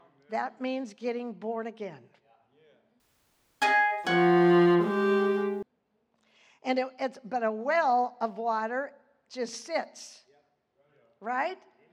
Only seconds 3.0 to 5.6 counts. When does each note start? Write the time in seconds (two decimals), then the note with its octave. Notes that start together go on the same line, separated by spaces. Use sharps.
3.62 G#4 D#5 G#5
4.06 F3 C#5 F#5 C#6
4.83 G#3 G4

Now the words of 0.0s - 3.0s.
That means getting born again.